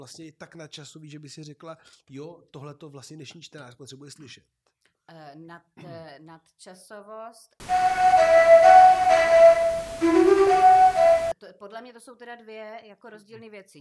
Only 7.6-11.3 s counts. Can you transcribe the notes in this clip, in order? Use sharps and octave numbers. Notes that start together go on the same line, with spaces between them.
F#5
E5
F#5
E5
E4
F#4
G4
G4
F#5
E5